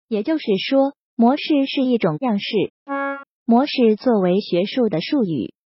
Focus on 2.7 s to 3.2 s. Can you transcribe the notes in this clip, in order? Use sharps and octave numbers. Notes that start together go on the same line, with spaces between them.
C#4